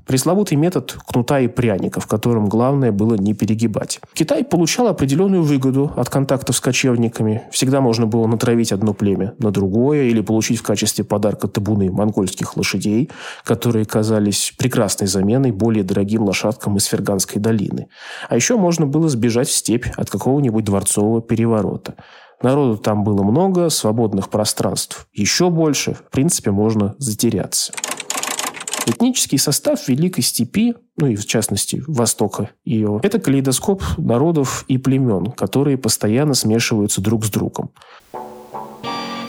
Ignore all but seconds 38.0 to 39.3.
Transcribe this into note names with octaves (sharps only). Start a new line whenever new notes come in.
D2 B2 B4
C#2 G3 A3
C#2 F#2 D#3 A#3 C#4 D6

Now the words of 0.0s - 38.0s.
Пресловутый метод кнута и пряника, в котором главное было не перегибать. Китай получал определенную выгоду от контактов с кочевниками. Всегда можно было натравить одно племя на другое или получить в качестве подарка табуны монгольских лошадей, которые казались прекрасной заменой более дорогим лошадкам из Ферганской долины. А еще можно было сбежать в степь от какого-нибудь дворцового переворота. Народу там было много, свободных пространств еще больше. В принципе, можно затеряться. Этнический состав Великой Степи, ну и в частности Востока ее, это калейдоскоп народов и племен, которые постоянно смешиваются друг с другом.